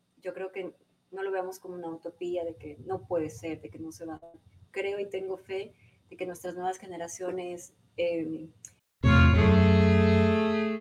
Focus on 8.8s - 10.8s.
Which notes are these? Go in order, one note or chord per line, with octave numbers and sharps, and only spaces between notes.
E2 A2 C3 F4 C#5
F#2 A3 G#4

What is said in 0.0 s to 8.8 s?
yo creo que no lo veamos como una utopía de que no puede ser, de que no se va a dar. Creo y tengo fe de que nuestras nuevas generaciones eh,